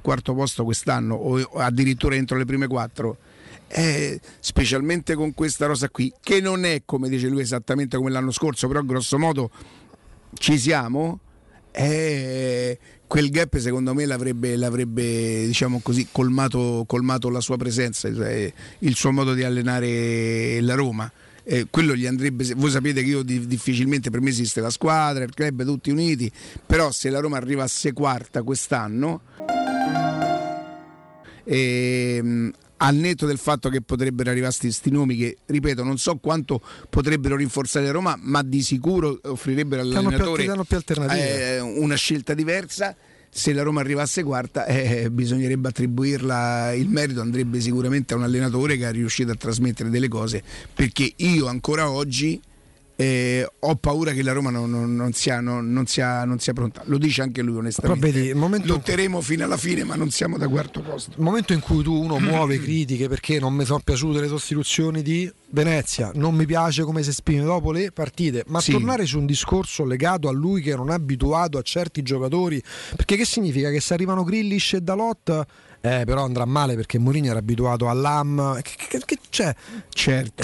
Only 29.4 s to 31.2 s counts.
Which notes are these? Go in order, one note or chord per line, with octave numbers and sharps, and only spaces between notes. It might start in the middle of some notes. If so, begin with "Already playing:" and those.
Already playing: G3 D#4
C4 F5
C4 G5
D#3 G5
F5
D#4
F3 F5